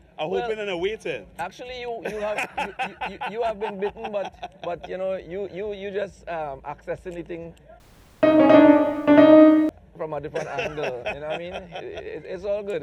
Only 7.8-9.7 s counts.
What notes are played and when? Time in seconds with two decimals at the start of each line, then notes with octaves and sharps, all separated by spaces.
8.23 D#4
8.39 C#4
8.49 D#4
8.54 D4
9.07 D4
9.17 D#4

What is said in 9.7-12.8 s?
from a different angle. You know what I mean? It, it's all good.